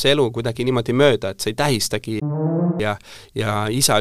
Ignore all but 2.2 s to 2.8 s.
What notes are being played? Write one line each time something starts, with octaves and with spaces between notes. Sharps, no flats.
D3
D#3
E3
F3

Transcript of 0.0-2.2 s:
see elu kuidagi niimoodi mööda, et sa ei tähistagi